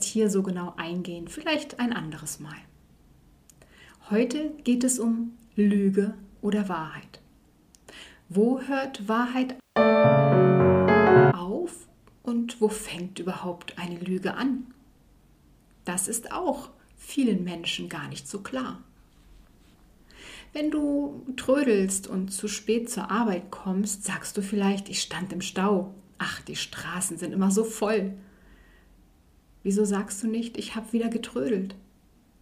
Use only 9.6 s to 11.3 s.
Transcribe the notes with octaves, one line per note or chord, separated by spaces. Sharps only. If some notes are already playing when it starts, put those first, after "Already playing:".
A3 D5
C#3
F#3
F#2
A3 G#4
F#4
C#3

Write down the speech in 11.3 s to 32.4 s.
auf und wo fängt überhaupt eine Lüge an? Das ist auch vielen Menschen gar nicht so klar. Wenn du trödelst und zu spät zur Arbeit kommst, sagst du vielleicht, ich stand im Stau. Ach, die Straßen sind immer so voll. Wieso sagst du nicht, ich habe wieder getrödelt?